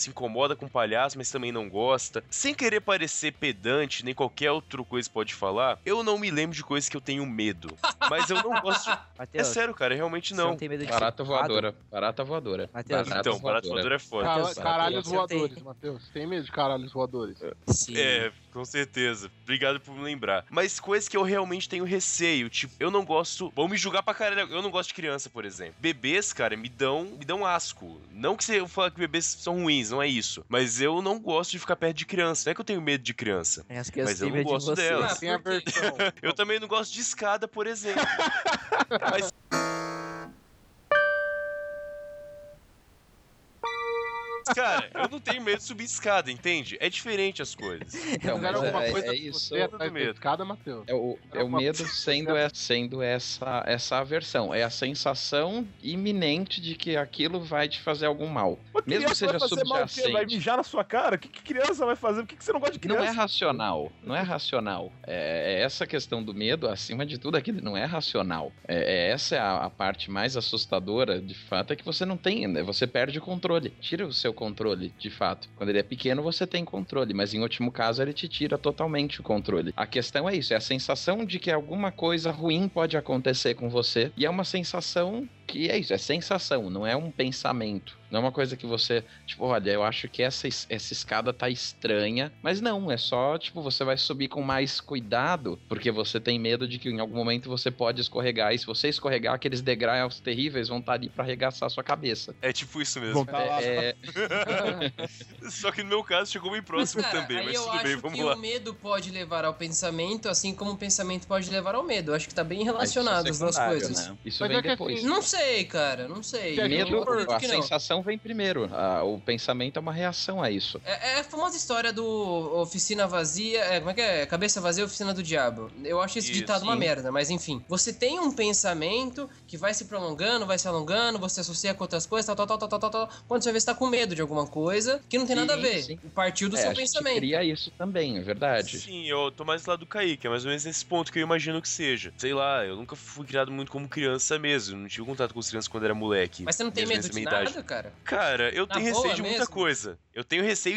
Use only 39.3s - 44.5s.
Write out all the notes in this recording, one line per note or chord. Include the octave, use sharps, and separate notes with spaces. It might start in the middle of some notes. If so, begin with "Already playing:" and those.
E3 D#4 A4 A#4 C#5 F5
D5 G6
A#4 D6 B6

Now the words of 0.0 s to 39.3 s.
se incomoda com palhaço, mas também não gosta? Sem querer parecer pedante, nem qualquer outra coisa pode falar, eu não me lembro de coisas que eu tenho medo. Mas eu não gosto. de- É Matheus, sério, cara, realmente você não. não tem medo de Barata voadora. Barata voadora. Matheus, Barata Então, barato voador é foda. Caralhos você tem- voadores, Matheus. Tem medo de caralhos voadores? Sim. É, com certeza. Obrigado por me lembrar. Mas coisas que eu realmente tenho receio, tipo, eu não gosto. Vão me julgar pra caralho. Eu não gosto de criança, por exemplo. Bebês, cara, me dão, me dão asco. Não que você eu fale que bebês são ruins, não é isso. Mas eu não gosto de ficar perto de criança. Não é que eu tenho medo de criança. É, As crianças Mas eu têm não medo de gosto você. delas. Ah. Eu também não gosto de escada, por exemplo. Mas,